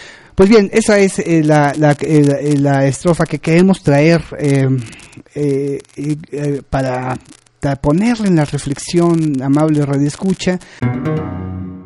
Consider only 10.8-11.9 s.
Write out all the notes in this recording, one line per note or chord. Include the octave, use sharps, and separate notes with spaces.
B2
D3
D#3
F#2